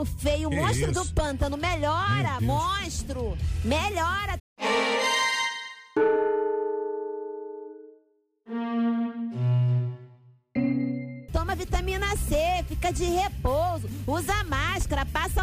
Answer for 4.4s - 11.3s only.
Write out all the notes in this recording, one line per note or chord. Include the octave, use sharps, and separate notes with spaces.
G#3 A3 C4 A#4 D5
A#5 C6 G6 A#6 C7
D#4 G#4 A4 A5 F#6
A#3
B2
C3 B3 C#4 C7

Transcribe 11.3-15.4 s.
toma vitamina C, fica de repouso, usa máscara, passa